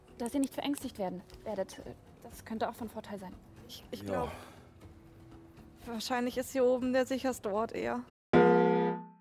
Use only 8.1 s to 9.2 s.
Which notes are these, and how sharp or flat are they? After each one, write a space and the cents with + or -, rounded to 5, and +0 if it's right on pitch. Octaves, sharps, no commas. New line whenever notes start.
F3 +10 G#3 +0 B3 -45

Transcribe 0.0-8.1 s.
dass ihr nicht verängstigt werden werdet. Das könnte auch von Vorteil sein. Ich, ich ja. glaube, wahrscheinlich ist hier oben der sicherste Ort eher.